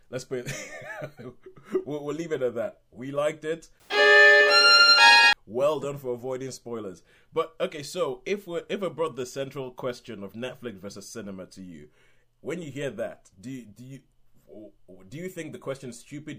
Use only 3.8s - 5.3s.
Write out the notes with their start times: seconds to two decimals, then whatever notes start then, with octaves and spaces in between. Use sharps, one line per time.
3.91 G#4 D5
4.49 F6
4.97 G#5 A#5